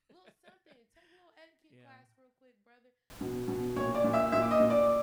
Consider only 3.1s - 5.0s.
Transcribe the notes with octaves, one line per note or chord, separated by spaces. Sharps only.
B2
B2
A#2 C#5 C#6
D5 D6
A#2
E5 E6
A#2 E5 E6
D6
D#5 D#6
A#2
D5 D6